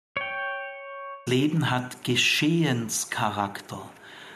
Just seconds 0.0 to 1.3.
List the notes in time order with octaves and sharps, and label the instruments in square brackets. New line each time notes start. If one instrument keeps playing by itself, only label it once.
[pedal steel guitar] C#5 G5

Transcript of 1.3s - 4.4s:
Leben hat Geschehenscharakter.